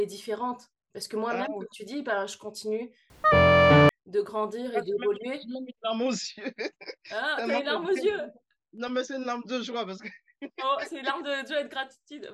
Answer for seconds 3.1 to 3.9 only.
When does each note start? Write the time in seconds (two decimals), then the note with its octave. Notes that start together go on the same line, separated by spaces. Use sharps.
3.25 D#5
3.32 F1 D5
3.70 D3